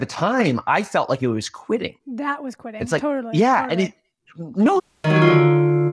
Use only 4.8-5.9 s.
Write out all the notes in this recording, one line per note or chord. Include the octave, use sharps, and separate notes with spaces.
D#3
F#3
F#4
F4
D3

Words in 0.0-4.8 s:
at the time, I felt like it was quitting. That was quitting. It's like, totally. Yeah, totally. and it no,